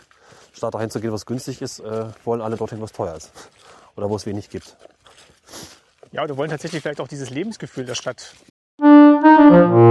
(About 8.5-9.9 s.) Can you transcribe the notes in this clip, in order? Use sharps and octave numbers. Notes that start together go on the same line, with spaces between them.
D4
D#4
D4
F3
A#2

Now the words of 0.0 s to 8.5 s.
Statt dahin zu gehen, was günstig ist, äh, wollen alle dorthin, was teuer ist. Oder wo es wenig gibt. Ja, oder wollen tatsächlich vielleicht auch dieses Lebensgefühl der Stadt.